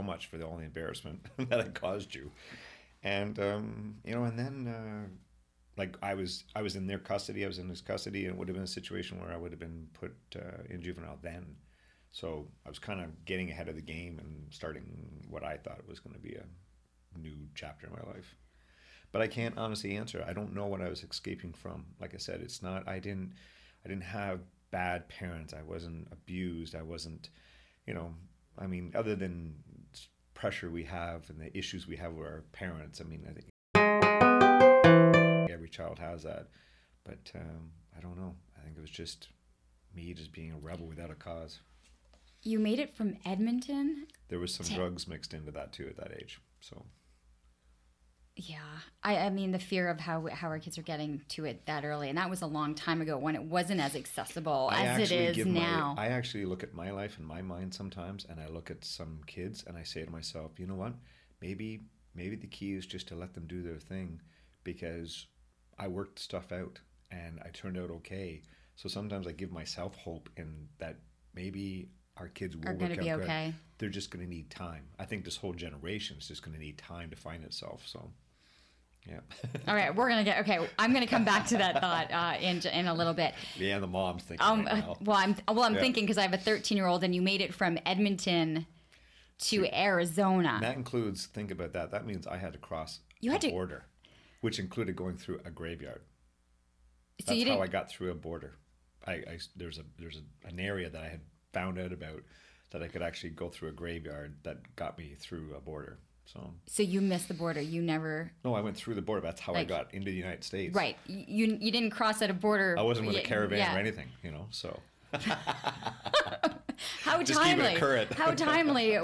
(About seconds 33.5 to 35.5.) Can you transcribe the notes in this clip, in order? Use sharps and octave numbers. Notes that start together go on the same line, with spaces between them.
G#3
G#3
B3
G4
C5
E3
D5